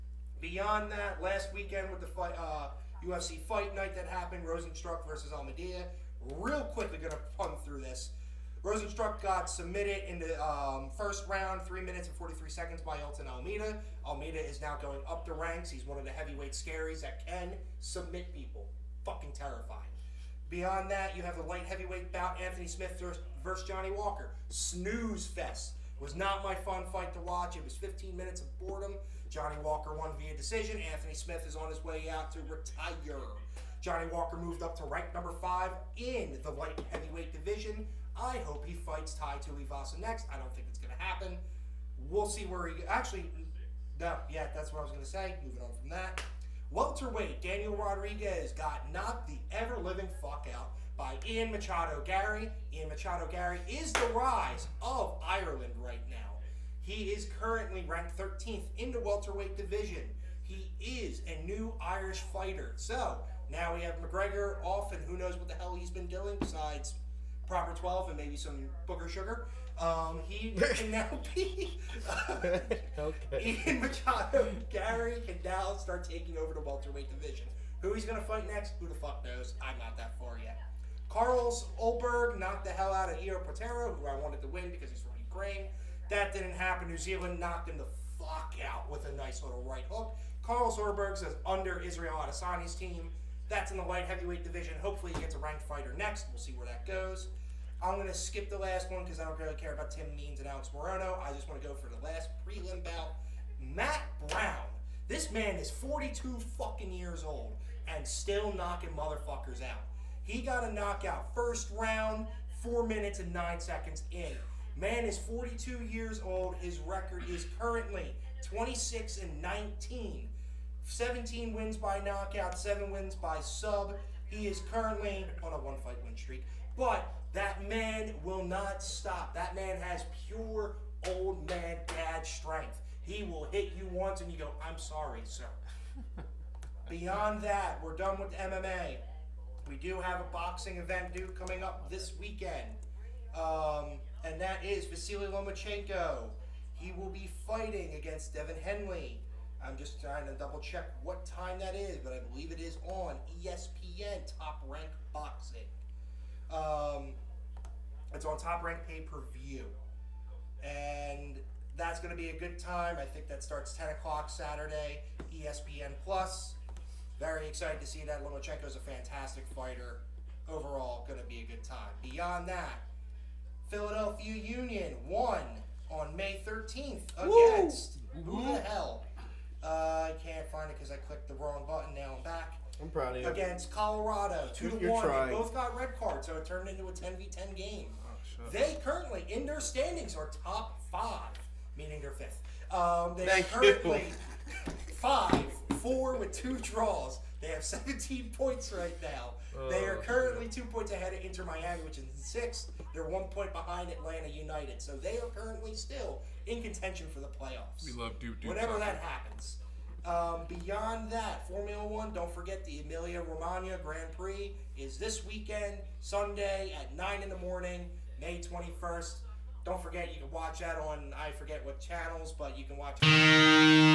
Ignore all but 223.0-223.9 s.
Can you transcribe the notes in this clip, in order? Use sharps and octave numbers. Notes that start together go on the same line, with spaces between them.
D#3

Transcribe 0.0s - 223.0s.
beyond that, last weekend with the fight, uh, UFC fight night that happened, Rozenstruik versus Almeida. Real quickly, gonna pun through this. Rozenstruik got submitted in the um, first round, three minutes and 43 seconds by Elton Almeida. Almeida is now going up the ranks. He's one of the heavyweight scaries that can submit people. Fucking terrifying. Beyond that, you have the light heavyweight bout Anthony Smith versus Johnny Walker. Snooze fest. Was not my fun fight to watch. It was 15 minutes of boredom. Johnny Walker won via decision. Anthony Smith is on his way out to retire. Johnny Walker moved up to rank number five in the light heavyweight division. I hope he fights Tai Tuivasa next. I don't think it's going to happen. We'll see where he actually. No, yeah, that's what I was going to say. Moving on from that. Welterweight Daniel Rodriguez got knocked the ever living fuck out by Ian Machado Garry. Ian Machado Garry is the rise of Ireland right now. He is currently ranked 13th in the welterweight division. He is a new Irish fighter. So now we have McGregor off, and who knows what the hell he's been doing besides proper 12 and maybe some booger sugar. Um, he can now be okay. Ian Machado. Garry can now start taking over the welterweight division. Who he's gonna fight next? Who the fuck knows? I'm not that far yet. Carlos Ulberg knocked the hell out of Ihor Potieria, who I wanted to win because he's from Ukraine. That didn't happen. New Zealand knocked him the fuck out with a nice little right hook. Carlos Ulberg says under Israel Adesanya's team. That's in the light heavyweight division. Hopefully he gets a ranked fighter next. We'll see where that goes. I'm going to skip the last one because I don't really care about Tim Means and Alex Morono. I just want to go for the last prelim bout. Matt Brown. This man is 42 fucking years old and still knocking motherfuckers out. He got a knockout first round, four minutes and nine seconds in. Man is 42 years old. His record is currently 26 and 19. 17 wins by knockout, 7 wins by sub. He is currently on a one fight win streak. But that man will not stop. That man has pure old man dad strength. He will hit you once and you go, I'm sorry, sir. Beyond that, we're done with MMA. We do have a boxing event due coming up this weekend. Um, and that is Vasily Lomachenko. He will be fighting against Devin Haney. I'm just trying to double check what time that is, but I believe it is on ESPN Top Rank Boxing. Um, it's on Top Rank pay per view. And that's going to be a good time. I think that starts 10 o'clock Saturday, ESPN Plus. Very excited to see that. Lomachenko's a fantastic fighter. Overall, going to be a good time. Beyond that, Philadelphia Union won on May 13th against who the hell? Uh, I can't find it because I clicked the wrong button. Now I'm back. I'm proud of you. Against Colorado, two to you're one. trying. They both got red cards, so it turned into a 10v10 game. Oh, shut They currently, in their standings, are top five, meaning they're fifth. Um, they Thank are you. currently five, four with two draws. They have 17 points right now. they are currently two points ahead of Inter Miami, which is in sixth. They're one point behind Atlanta United. So they are currently still in contention for the playoffs. We love Duke Duke. Whenever that happens. Um, beyond that, Formula One, don't forget the Emilia Romagna Grand Prix is this weekend, Sunday at 9 in the morning, May 21st. Don't forget, you can watch that on, I forget what channels, but you can watch